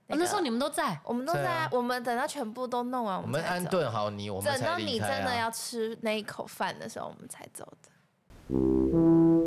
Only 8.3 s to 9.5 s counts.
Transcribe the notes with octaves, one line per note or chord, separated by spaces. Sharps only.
C2
E3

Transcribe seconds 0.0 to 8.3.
那时候你们都在，我们都在啊。我们等到全部都弄完，我们安顿好你，我们等到你真的要吃那一口饭的时候，我们才走的。